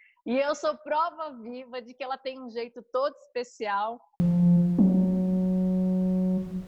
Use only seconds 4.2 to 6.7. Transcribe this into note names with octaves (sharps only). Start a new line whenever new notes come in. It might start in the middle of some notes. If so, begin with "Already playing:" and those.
Already playing: F3
F#3